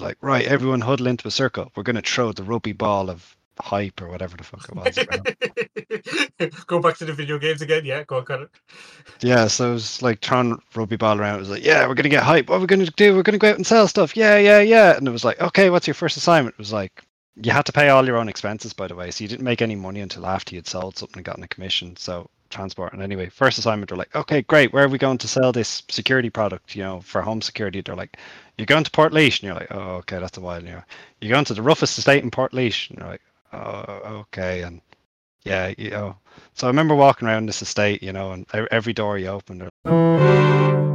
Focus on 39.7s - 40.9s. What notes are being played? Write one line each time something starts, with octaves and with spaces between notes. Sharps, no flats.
E3
D3 G3 D4 F#4 C5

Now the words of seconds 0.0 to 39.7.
like, right, everyone huddle into a circle. We're gonna throw the rugby ball of hype or whatever the fuck it was. go back to the video games again. Yeah, go on, Conor. Yeah, so it was like throwing rugby ball around. It was like, yeah, we're gonna get hype. What are we gonna do? We're gonna go out and sell stuff. Yeah, yeah, yeah. And it was like, okay, what's your first assignment? It was like, you had to pay all your own expenses, by the way. So you didn't make any money until after you'd sold something and gotten a commission. So transport. And anyway, first assignment, they're like, okay, great. Where are we going to sell this security product? You know, for home security. They're like, you're going to Port and you're like, oh, okay, that's a while. You're, you're going to the roughest estate in Port and you're like, oh, okay. And yeah, you know. So I remember walking around this estate, you know, and every door you open, they're